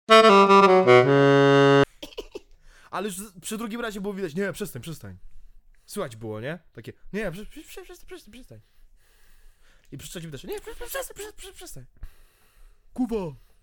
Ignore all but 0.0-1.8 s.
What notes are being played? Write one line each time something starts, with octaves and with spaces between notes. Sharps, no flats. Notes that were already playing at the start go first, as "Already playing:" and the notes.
A3
A3
G3
G3
G3
F#3
B2
C#3